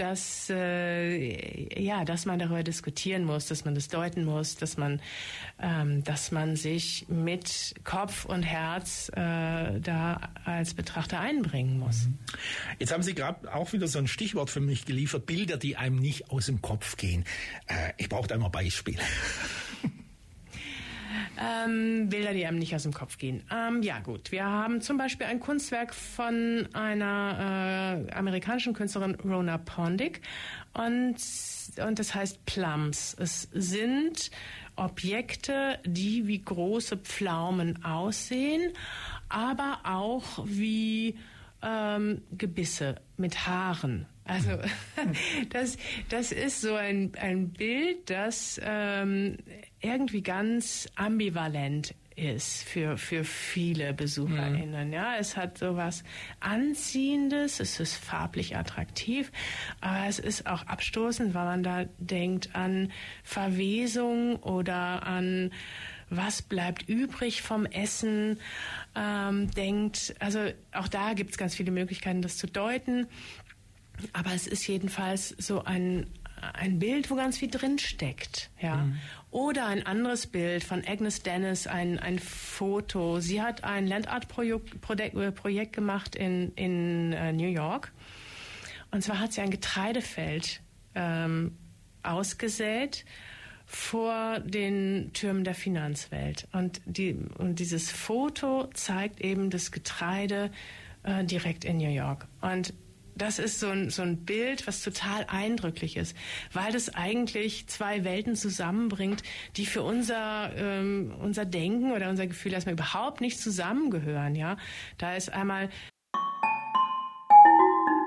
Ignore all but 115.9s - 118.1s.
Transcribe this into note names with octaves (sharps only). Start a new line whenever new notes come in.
C#6
A5
C6
G#5
E4
F#4
D#4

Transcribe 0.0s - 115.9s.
dass äh, ja, dass man darüber diskutieren muss, dass man das deuten muss, dass man, ähm, dass man sich mit Kopf und Herz äh, da als Betrachter einbringen muss. Jetzt haben Sie gerade auch wieder so ein Stichwort für mich geliefert: Bilder, die einem nicht aus dem Kopf gehen. Äh, ich brauche da mal Beispiele. Ähm, Bilder, die einem nicht aus dem Kopf gehen. Ähm, ja, gut. Wir haben zum Beispiel ein Kunstwerk von einer äh, amerikanischen Künstlerin Rona Pondick und, und das heißt Plums. Es sind Objekte, die wie große Pflaumen aussehen, aber auch wie ähm, Gebisse mit Haaren. Also das, das ist so ein, ein Bild, das ähm, irgendwie ganz ambivalent ist für, für viele BesucherInnen. Mhm. Ja, es hat so was Anziehendes, es ist farblich attraktiv, aber es ist auch abstoßend, weil man da denkt an Verwesung oder an was bleibt übrig vom Essen, ähm, denkt, also auch da gibt es ganz viele Möglichkeiten, das zu deuten. Aber es ist jedenfalls so ein, ein Bild, wo ganz viel drin steckt, ja. Mhm. Oder ein anderes Bild von Agnes Dennis, ein, ein Foto. Sie hat ein Landart-Projekt äh, Projekt gemacht in, in uh, New York. Und zwar hat sie ein Getreidefeld ähm, ausgesät vor den Türmen der Finanzwelt. Und, die, und dieses Foto zeigt eben das Getreide äh, direkt in New York. Und das ist so ein, so ein Bild, was total eindrücklich ist, weil das eigentlich zwei Welten zusammenbringt, die für unser, ähm, unser Denken oder unser Gefühl erstmal überhaupt nicht zusammengehören. Ja, Da ist einmal